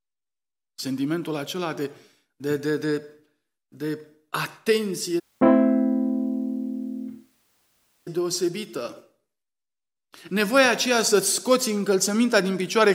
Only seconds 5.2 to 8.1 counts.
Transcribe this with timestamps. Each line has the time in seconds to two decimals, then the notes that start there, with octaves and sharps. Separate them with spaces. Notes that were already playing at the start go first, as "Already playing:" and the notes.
5.41 A3 C4 E4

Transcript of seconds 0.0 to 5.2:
sentimentul acela de, de, de, de, de atenție